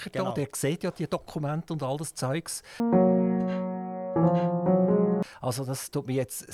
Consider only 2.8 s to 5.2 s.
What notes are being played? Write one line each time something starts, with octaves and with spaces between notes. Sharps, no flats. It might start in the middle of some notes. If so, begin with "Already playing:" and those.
Already playing: A#3
F#3
E3
F3
F#3
G#3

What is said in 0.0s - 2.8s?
ja, genau. da, der sieht ja die Dokumente und all das Zeugs.